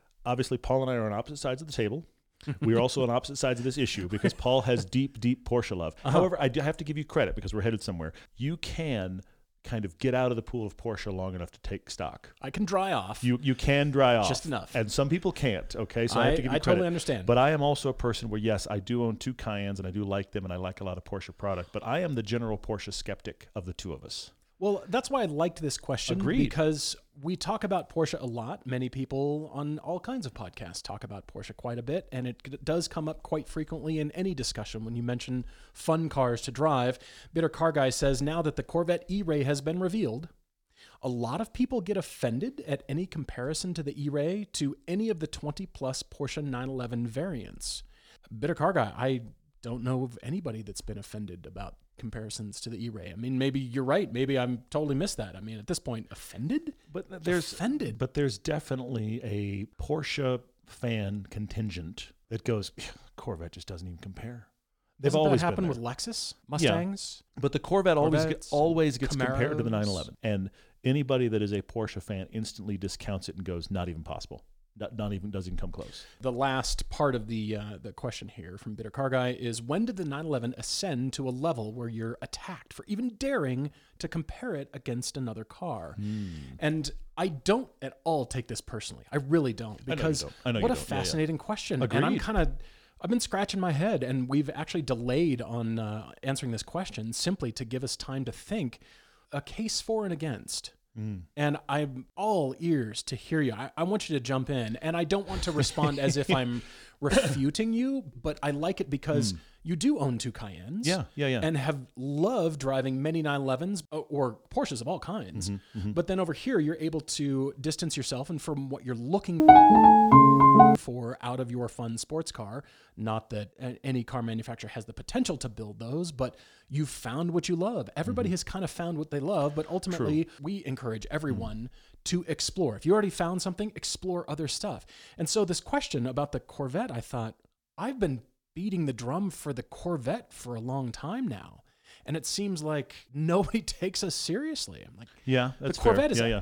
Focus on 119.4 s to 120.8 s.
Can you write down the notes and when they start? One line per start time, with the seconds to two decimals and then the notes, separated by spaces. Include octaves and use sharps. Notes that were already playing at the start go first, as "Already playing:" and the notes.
Already playing: D#4
119.48 F#5
119.55 G#5
119.70 A3
119.75 A5
119.84 G#5
120.12 C#3 C6
120.40 C6
120.55 A3 F#5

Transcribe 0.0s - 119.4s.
Obviously, Paul and I are on opposite sides of the table. we are also on opposite sides of this issue because Paul has deep, deep Porsche love. Uh-huh. However, I do have to give you credit because we're headed somewhere. You can kind of get out of the pool of Porsche long enough to take stock. I can dry off. You you can dry off Just enough. and some people can't. Okay, so I, I- have to give you I totally understand. But I am also a person where yes, I do own two Cayennes and I do like them and I like a lot of Porsche product. But I am the general Porsche skeptic of the two of us. Well, that's why I liked this question Agreed. because we talk about Porsche a lot. Many people on all kinds of podcasts talk about Porsche quite a bit, and it does come up quite frequently in any discussion when you mention fun cars to drive. Bitter Car Guy says now that the Corvette E-Ray has been revealed, a lot of people get offended at any comparison to the E-Ray to any of the 20 plus Porsche 911 variants. Bitter Car Guy, I don't know of anybody that's been offended about comparisons to the E-Ray. I mean, maybe you're right. Maybe I'm totally missed that. I mean, at this point, offended? But there's offended. But there's definitely a Porsche fan contingent that goes, Corvette just doesn't even compare. They've Doesn't always that happen with Lexus Mustangs. But the Corvette always Corvettes, get, always gets compared to the 911, and anybody that is a Porsche fan instantly discounts it and goes, "Not even possible. Not, even doesn't even come close." The last part of the uh, the question here from Bitter Car Guy is when did the 911 ascend to a level where you're attacked for even daring to compare it against another car? Hmm. And I don't at all take this personally. I really don't because don't. I know what you a don't. Yeah, yeah. fascinating question. And I'm kind of I've been scratching my head, and we've actually delayed on uh, answering this question simply to give us time to think a case for and against. Mm. And I'm all ears to hear you. I, I want you to jump in, and I don't want to respond as if I'm refuting you, but I like it because you do own two Cayennes. Yeah, yeah, yeah. and have loved driving many 911s o- or Porsches of all kinds. Mm-hmm, But then over here, you're able to distance yourself and from what you're looking